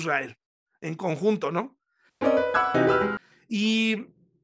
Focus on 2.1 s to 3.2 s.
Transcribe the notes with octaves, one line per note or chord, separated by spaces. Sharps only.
C4 C#4 A#4 D5 D#5
B4
F#5 B5 D6 E6 F#6 G#6
C3 E3 D#4 F#4 G4
G4 B4 E6 F6
G#3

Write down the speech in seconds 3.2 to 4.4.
Y,